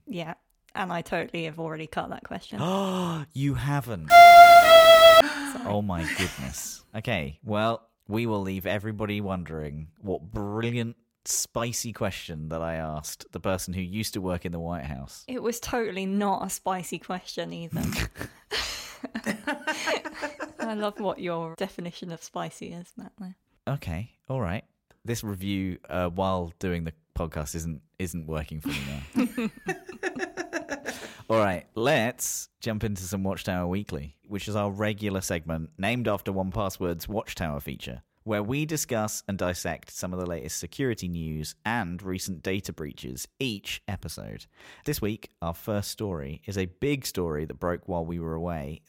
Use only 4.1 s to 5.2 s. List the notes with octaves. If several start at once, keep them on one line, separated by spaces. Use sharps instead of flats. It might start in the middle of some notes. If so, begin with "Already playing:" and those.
Already playing: F5
E5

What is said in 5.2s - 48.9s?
oh my goodness. Okay, well, we will leave everybody wondering what brilliant, spicy question that I asked the person who used to work in the White House. It was totally not a spicy question either. I love what your definition of spicy is, Matt. Okay, all right. This review, uh, while doing the podcast, isn't isn't working for me now. all right, let's jump into some Watchtower Weekly, which is our regular segment named after 1Password's Watchtower feature, where we discuss and dissect some of the latest security news and recent data breaches each episode. This week, our first story is a big story that broke while we were away.